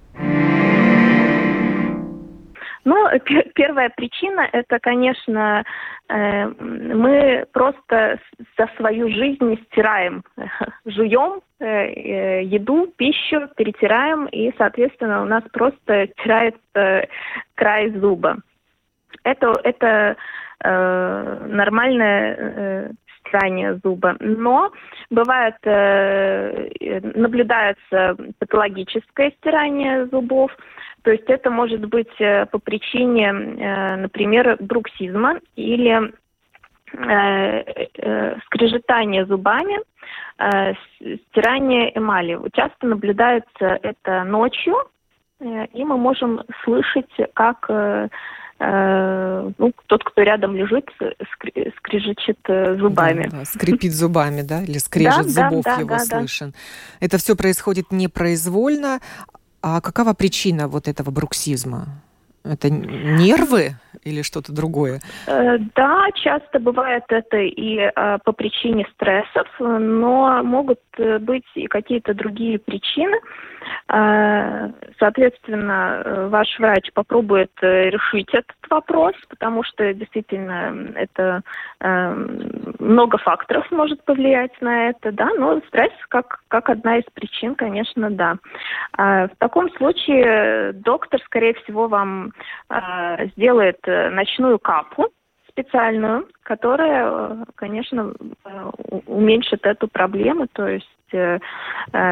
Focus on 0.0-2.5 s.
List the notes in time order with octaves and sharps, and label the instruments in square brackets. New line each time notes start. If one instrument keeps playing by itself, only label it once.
[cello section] D3 E3 F3 G3 A#3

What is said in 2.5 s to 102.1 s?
Но первая причина– это, конечно, э, мы просто за свою жизнь стираем, жуем э, э, еду, пищу, перетираем, и, соответственно, у нас просто стирает край зуба. Это, это э, нормальная э, стирания зуба. Но бывает, э, наблюдается патологическое стирание зубов, то есть это может быть э, по причине, э, например, бруксизма или э, э, скрежетание зубами, э, стирание эмали. Часто наблюдается это ночью, э, и мы можем слышать, как э, Э, ну, тот, кто рядом лежит, скри скрежечет э, зубами. Да, да, скрипит зубами, да, или скрежет да, зубов да, его да, слышен. Да. Это все происходит непроизвольно. А какова причина вот этого бруксизма? Это нервы или что-то другое? Э, да, часто бывает это и э, по причине стрессов, но могут э, быть и какие-то другие причины. Соответственно, ваш врач попробует решить этот вопрос, потому что действительно это много факторов может повлиять на это, да, но стресс как, как одна из причин, конечно, да. В таком случае доктор, скорее всего, вам сделает Э, ночную капу специальную, которая, э, конечно, э, уменьшит эту проблему, то есть